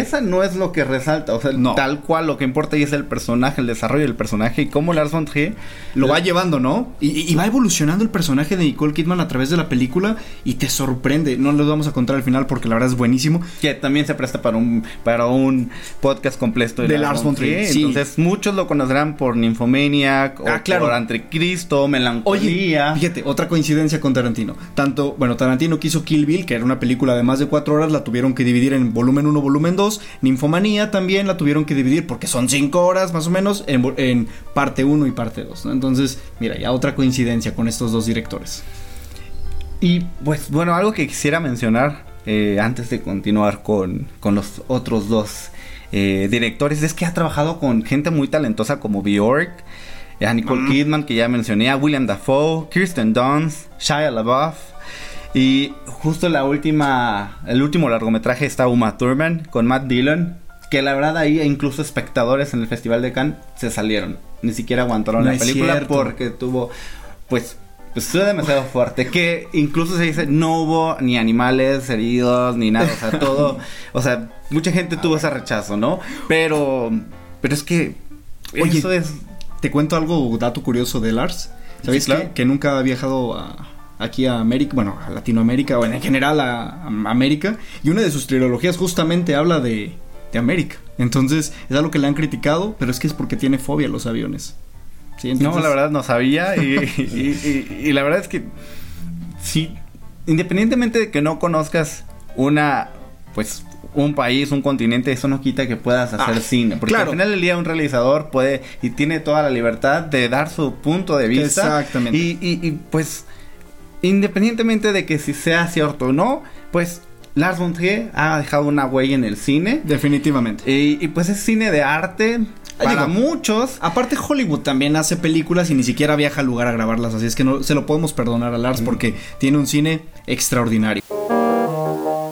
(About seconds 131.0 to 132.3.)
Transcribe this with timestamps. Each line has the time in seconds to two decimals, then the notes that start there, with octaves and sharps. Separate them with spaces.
131.10 D#2 G#3
131.29 D#2 G3 A#3
131.48 E3
131.66 D#3
131.85 D#2
132.04 D#3